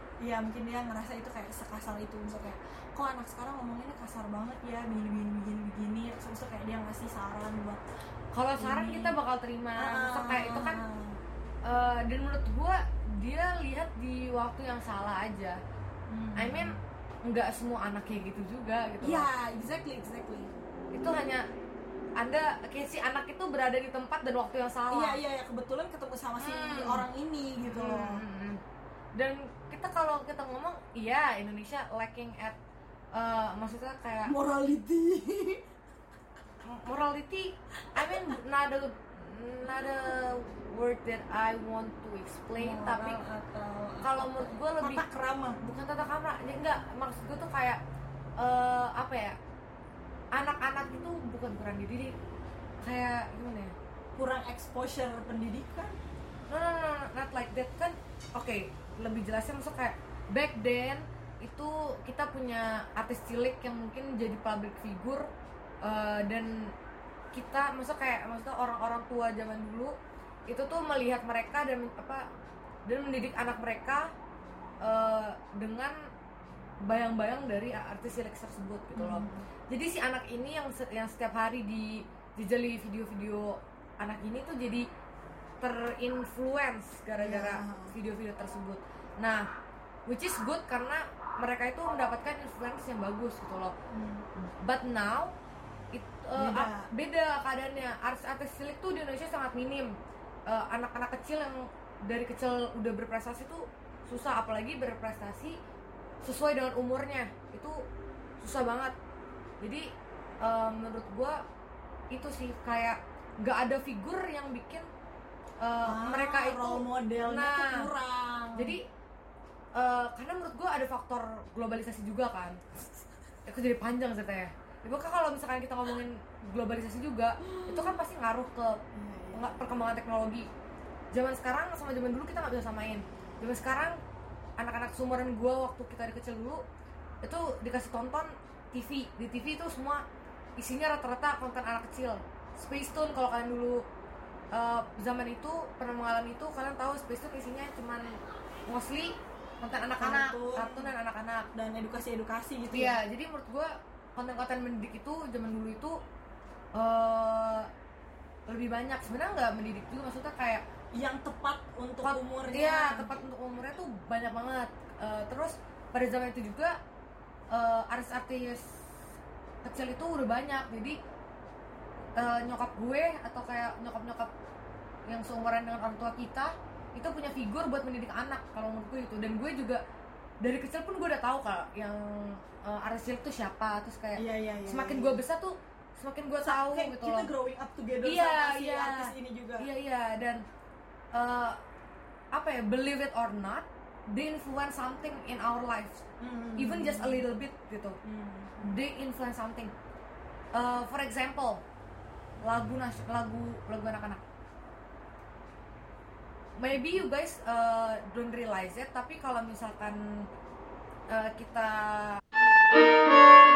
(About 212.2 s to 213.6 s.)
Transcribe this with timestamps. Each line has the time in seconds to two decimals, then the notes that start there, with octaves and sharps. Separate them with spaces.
212.34 A5
212.73 D#4 A#4
213.08 D4 C#5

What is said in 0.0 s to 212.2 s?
ya mungkin dia ngerasa itu kayak sekasar itu. Misalnya kayak kok anak sekarang ngomonginnya kasar banget ya begini begini begini begini. Terus kayak dia ngasih saran buat kalau saran kita bakal terima. Maksudnya kayak itu kan Ah. eh, dan menurut gua dia lihat di waktu yang salah aja. Hmm. I mean nggak semua anak kayak gitu juga gitu ya exactly exactly. Itu hanya anda kayak si anak itu berada di tempat dan waktu yang salah. Iya iya ya, kebetulan ketemu sama si Hmm. orang ini gitu loh. Hmm. Dan kita kalau kita ngomong iya Indonesia lacking at eh, maksudnya kayak morality. Morality I mean not a not a word that I want to explain tapi Moral atau kalau menurut gue lebih tata krama. Bukan tata krama ya enggak maksud gue tuh kayak eh, apa ya anak-anak itu bukan kurang dididik kayak gimana ya? Kurang exposure pendidikan. No no no no, not like that kan oke lebih jelasnya maksud kayak back then itu kita punya artis cilik yang mungkin jadi public figure eh, dan kita maksud kayak maksudnya orang-orang tua zaman dulu itu tuh melihat mereka dan apa dan mendidik anak mereka eh, dengan bayang-bayang dari artis cilik tersebut gitu loh Hmm. jadi si anak ini yang yang setiap hari di video-video anak ini tuh jadi terinfluence gara-gara Ya. video-video tersebut nah which is good karena mereka itu mendapatkan influence yang bagus gitu loh Hmm. but now it, uh, Beda. a- beda keadaannya artis-artis cilik tuh di Indonesia sangat minim Uh, anak-anak kecil yang dari kecil udah berprestasi tuh susah apalagi berprestasi sesuai dengan umurnya itu susah banget jadi uh, menurut gua itu sih kayak nggak ada figur yang bikin uh, Ah, mereka itu role modelnya Nah, tuh kurang. jadi eh, karena menurut gue ada faktor globalisasi juga kan. Itu jadi panjang ceritanya. Ya pokoknya kalau misalkan kita ngomongin globalisasi juga itu kan pasti ngaruh ke Iya, iya. perkembangan teknologi. Zaman sekarang sama zaman dulu kita nggak bisa samain. Zaman sekarang anak-anak seumuran gue waktu kita di kecil dulu itu dikasih tonton TV di TV itu semua isinya rata-rata konten anak kecil. Space Tune kalau kalian dulu uh, zaman itu pernah mengalami itu kalian tahu Space Tune isinya cuman mostly konten anak-anak Kartun. dan anak-anak dan edukasi-edukasi gitu ya Iya, jadi menurut gua konten-konten mendidik itu zaman dulu itu eh lebih banyak sebenarnya nggak mendidik juga maksudnya kayak yang tepat untuk tepat- umurnya Iya, tepat untuk umurnya tuh banyak banget. Eh, terus pada zaman itu juga eh, artis-artis kecil itu udah banyak. Jadi eh, nyokap gue atau kayak nyokap-nyokap yang seumuran dengan orang tua kita itu punya figur buat mendidik anak kalau menurut gue itu. Dan gue juga dari kecil pun gue udah tahu kalau yang eh, artis cilik tuh siapa. Terus kayak iya iya iya semakin iya. gue besar tuh semakin gue tahu Kayak gitu kita loh. growing up together Iya, sama si iya. artis ini juga Iya iya dan eh, apa ya believe it or not, they influence something in our lives, Hmm. even just a little bit gitu. Hmm. They influence something. Eh, for example, lagu nas lagu lagu anak-anak. Maybe you guys uh, don't realize it, tapi kalau misalkan uh, kita